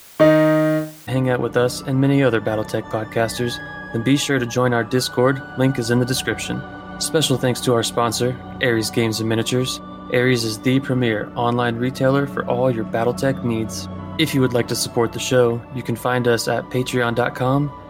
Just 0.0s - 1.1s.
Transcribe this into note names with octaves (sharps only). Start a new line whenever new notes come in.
D#3 D#4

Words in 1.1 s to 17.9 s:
hang out with us and many other Battletech podcasters, then be sure to join our Discord. Link is in the description. Special thanks to our sponsor, Ares Games and Miniatures. Ares is the premier online retailer for all your Battletech needs. If you would like to support the show, you can find us at patreon.com